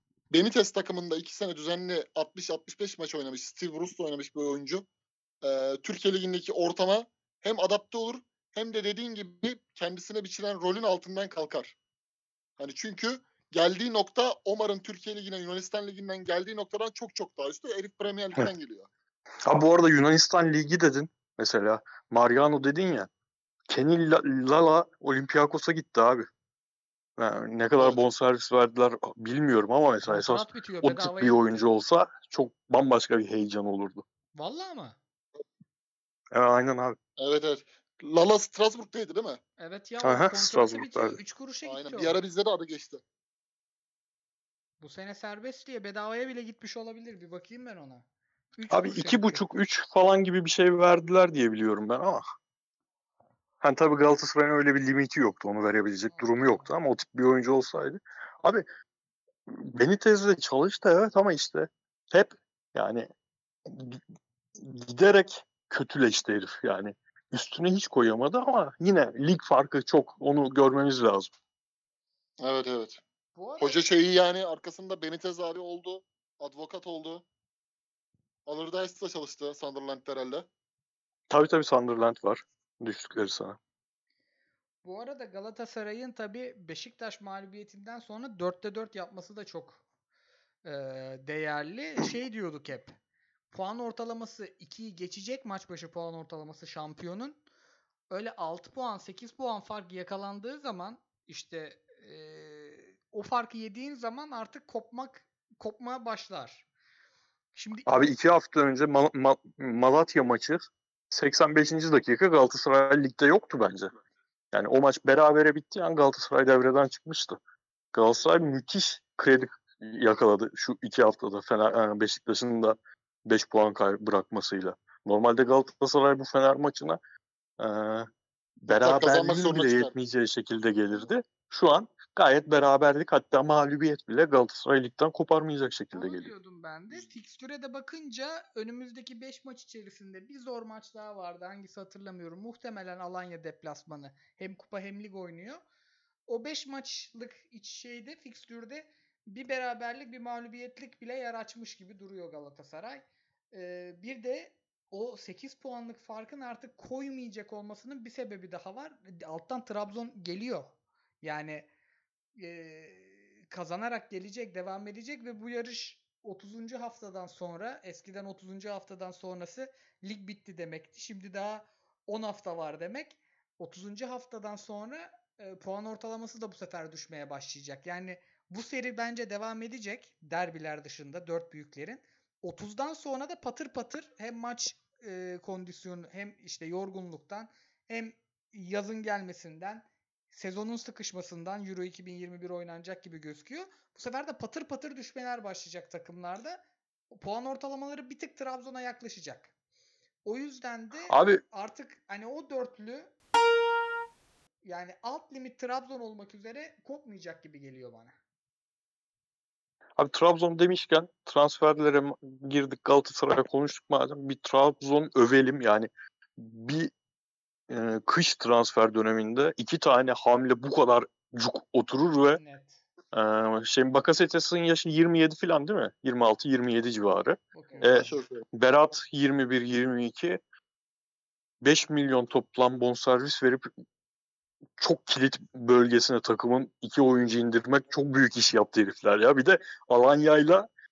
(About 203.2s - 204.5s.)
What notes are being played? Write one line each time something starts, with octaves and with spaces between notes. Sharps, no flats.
A#4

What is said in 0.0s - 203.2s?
Benitez takımında iki sene düzenli 60-65 maç oynamış, Steve Bruce'la oynamış bir oyuncu. Ee, Türkiye Ligi'ndeki ortama hem adapte olur hem de dediğin gibi kendisine biçilen rolün altından kalkar. Hani çünkü geldiği nokta Omar'ın Türkiye Ligi'ne Yunanistan Ligi'nden geldiği noktadan çok çok daha üstü. Herif Premier Lig'den geliyor. Ha bu arada Yunanistan Ligi dedin. Mesela Mariano dedin ya. Kenny Lala Olympiakos'a gitti abi. Yani ne kadar bonservis verdiler bilmiyorum ama mesela esas o tip bir oyuncu olsa çok bambaşka bir heyecan olurdu. Vallahi mı? Evet aynen abi. Evet evet. Lala Strasbourg'daydı değil mi? Evet ya. Aha, Strasbourg'daydı. 3 kuruşa Aynen. gitti Bir ara bizde de adı geçti. Bu sene serbest diye bedavaya bile gitmiş olabilir. Bir bakayım ben ona. Üç Abi iki buçuk üç falan gibi bir şey verdiler diye biliyorum ben ama. Hani tabii Galatasaray'ın öyle bir limiti yoktu. Onu verebilecek durumu yoktu ama o tip bir oyuncu olsaydı. Abi Benitez'le çalıştı evet ama işte hep yani giderek kötüleşti herif yani. Üstüne hiç koyamadı ama yine lig farkı çok. Onu görmemiz lazım. Evet evet. Bu arada... Hoca şeyi yani arkasında Benitez abi oldu. Advokat oldu. Allardyce'da çalıştı Sunderland'da herhalde. Tabii tabii Sunderland var. Düştükleri sana. Bu arada Galatasaray'ın tabii Beşiktaş mağlubiyetinden sonra 4'te 4 yapması da çok e, değerli. Şey diyorduk hep. Puan ortalaması 2'yi geçecek maç başı puan ortalaması şampiyonun. Öyle 6 puan 8 puan fark yakalandığı zaman işte e, o farkı yediğin zaman artık kopmak kopmaya başlar. Şimdi Abi iki hafta önce Mal- Mal- Malatya maçı 85. dakika Galatasaray ligde yoktu bence. Yani o maç berabere bitti an Galatasaray devreden çıkmıştı. Galatasaray müthiş kredi yakaladı şu iki haftada Fener yani Beşiktaş'ın da 5 puan kay- bırakmasıyla. Normalde Galatasaray bu Fener maçına e, beraberliğin bile yetmeyeceği şekilde gelirdi. Şu an gayet beraberlik hatta mağlubiyet bile Galatasaray ligden koparmayacak şekilde Onu geliyor. diyordum ben de. Fikstüre de bakınca önümüzdeki 5 maç içerisinde bir zor maç daha vardı. Hangisi hatırlamıyorum. Muhtemelen Alanya deplasmanı. Hem kupa hem lig oynuyor. O 5 maçlık iç şeyde fikstürde bir beraberlik bir mağlubiyetlik bile yer açmış gibi duruyor Galatasaray. Ee, bir de o 8 puanlık farkın artık koymayacak olmasının bir sebebi daha var. Alttan Trabzon geliyor. Yani e, kazanarak gelecek, devam edecek ve bu yarış 30. haftadan sonra eskiden 30. haftadan sonrası lig bitti demekti. Şimdi daha 10 hafta var demek. 30. haftadan sonra e, puan ortalaması da bu sefer düşmeye başlayacak. Yani bu seri bence devam edecek derbiler dışında dört büyüklerin. 30'dan sonra da patır patır hem maç e, kondisyonu hem işte yorgunluktan hem yazın gelmesinden sezonun sıkışmasından Euro 2021 oynanacak gibi gözüküyor. Bu sefer de patır patır düşmeler başlayacak takımlarda. Puan ortalamaları bir tık Trabzon'a yaklaşacak. O yüzden de Abi, artık hani o dörtlü